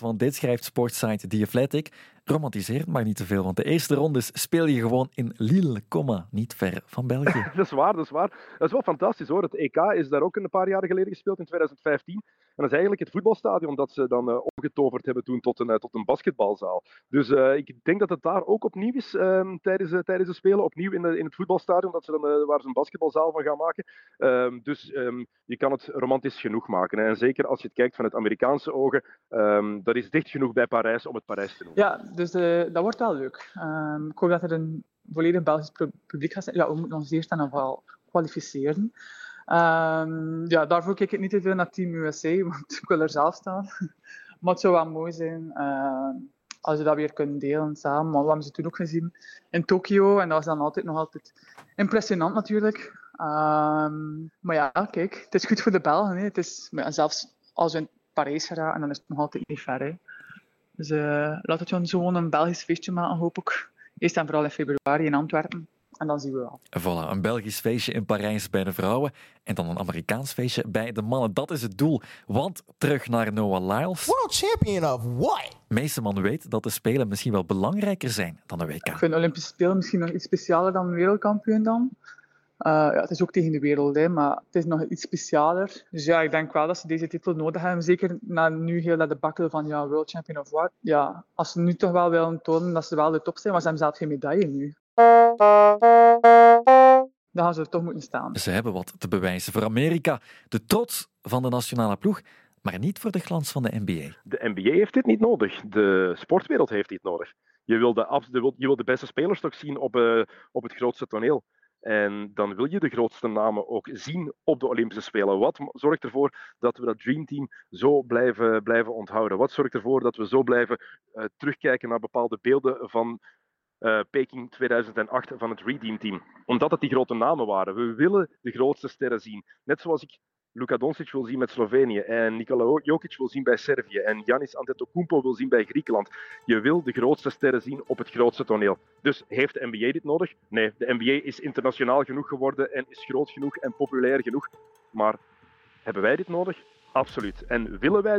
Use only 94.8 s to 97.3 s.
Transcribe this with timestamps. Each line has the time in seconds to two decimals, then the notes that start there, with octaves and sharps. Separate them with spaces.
94.98 A#3
95.40 G#3
95.82 A#3
96.24 A#3
96.67 C4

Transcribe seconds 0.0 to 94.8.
want dit schrijft sportsite The Athletic. Romantiseer het maar niet te veel, want de eerste rondes speel je gewoon in Lille, comma, niet ver van België. dat is waar, dat is waar. Dat is wel fantastisch hoor. Het EK is daar ook een paar jaar geleden gespeeld, in 2015. En dat is eigenlijk het voetbalstadion dat ze dan uh, omgetoverd hebben toen tot een, uh, tot een basketbalzaal. Dus uh, ik denk dat het daar ook opnieuw is um, tijdens, tijdens de Spelen. Opnieuw in, de, in het voetbalstadion, dat ze dan, waar ze een basketbalzaal van gaan maken. Um, dus um, je kan het romantisch genoeg maken. En zeker als je het kijkt van het Amerikaanse ogen, dat is dicht genoeg bij Parijs om het Parijs te noemen. Ja, dus dat wordt wel leuk. Ik hoop dat er een volledig Belgisch publiek gaat zijn. Ja, we moeten ons eerst nog wel kwalificeren. Um, ja, daarvoor kijk ik niet te veel naar Team USA, want ik wil er zelf staan. maar het zou wel mooi zijn uh, als we dat weer kunnen delen samen. Maar we hebben ze toen ook gezien in Tokio en dat was dan altijd nog altijd impressionant natuurlijk. Um, maar ja, kijk, het is goed voor de Belgen. Hè. Het is, zelfs als we in Parijs geraken, dan is het nog altijd niet ver. Dus uh, laat het gewoon een Belgisch feestje maken, hoop ik. Eerst en vooral in februari in Antwerpen. En dan zien we wel. Voilà, een Belgisch feestje in Parijs bij de vrouwen. En dan een Amerikaans feestje bij de mannen. Dat is het doel. Want terug naar Noah Lyles. World champion of what? Meesterman weet dat de Spelen misschien wel belangrijker zijn dan de WK. Ik vind de Olympische Spelen misschien nog iets specialer dan een wereldkampioen dan. Uh, ja, het is ook tegen de wereld, hè, maar het is nog iets specialer. Dus ja, ik denk wel dat ze deze titel nodig hebben. Zeker na nu heel dat debacle van ja, World Champion of what. Ja, als ze nu toch wel willen tonen dat ze wel de top zijn, maar ze hebben zelf geen medaille nu.